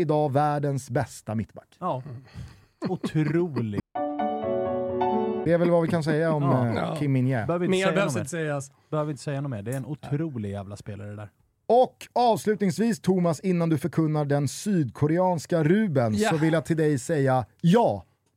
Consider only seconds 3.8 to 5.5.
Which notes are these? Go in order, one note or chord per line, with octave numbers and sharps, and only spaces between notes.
D4 D5 F#5
A3 D5 F#5
B2 C#5 E5
B2 C#5
B2
F#5 A5
A3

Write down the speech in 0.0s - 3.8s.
idag världens bästa mittback. Ja. Otrolig.